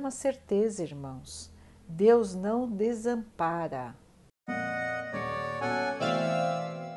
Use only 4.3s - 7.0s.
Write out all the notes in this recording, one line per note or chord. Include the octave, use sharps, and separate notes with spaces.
F2 A#2 D#5 F#5
D#1 C#5 D5 C#7
B2 C#4 A4 F#5 G#5
B2 E3 A3 C4 D5 E5 F5 E6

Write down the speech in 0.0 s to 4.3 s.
é uma certeza, irmãos. Deus não desampara.